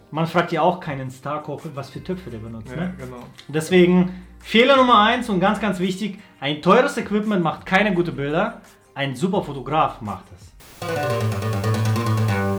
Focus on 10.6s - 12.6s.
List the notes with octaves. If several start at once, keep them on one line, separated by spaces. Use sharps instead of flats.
F3
E3
D3
C3
A#2
A2
G2
A2
G2
A2
A2
A2
A#2
A2
A2
G2